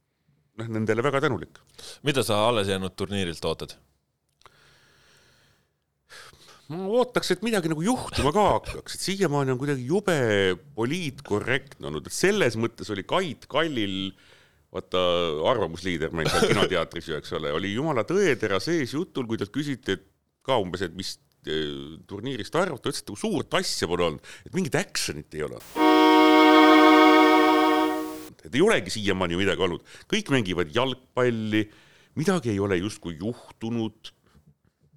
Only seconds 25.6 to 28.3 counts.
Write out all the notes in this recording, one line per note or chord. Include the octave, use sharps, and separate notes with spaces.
D#4 F#4 A#4